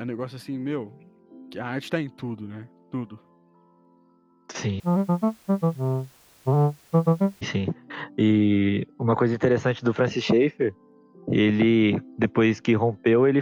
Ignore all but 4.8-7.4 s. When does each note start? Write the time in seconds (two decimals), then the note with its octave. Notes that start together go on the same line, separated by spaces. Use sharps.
4.86 F3
4.96 G3
5.09 F3
5.23 A3
5.49 G3
5.63 E3
5.75 C3
6.47 C3
6.54 D3
6.94 E3
7.07 E3
7.20 G3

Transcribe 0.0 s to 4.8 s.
um negócio assim, meu, que a arte tá em tudo, né? Tudo. Sim,